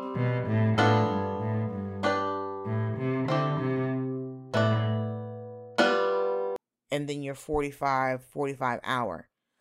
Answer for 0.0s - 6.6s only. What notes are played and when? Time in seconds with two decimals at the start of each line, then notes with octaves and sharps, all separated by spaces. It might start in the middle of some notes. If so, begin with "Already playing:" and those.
Already playing: G3 C4
0.15 B2
0.47 A2
0.78 A2 B3 D4 F4 A4 D5
1.09 G2
1.40 A2
1.71 G2
2.03 D4 G4 B4 D5
2.66 A2
2.98 C3
3.28 D3 C4 E4 G4
3.60 C3
4.54 A2 B3 E4 B4 D5
5.78 G3 B3 F4 B4 D5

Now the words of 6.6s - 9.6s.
and then your 45, 45 hour.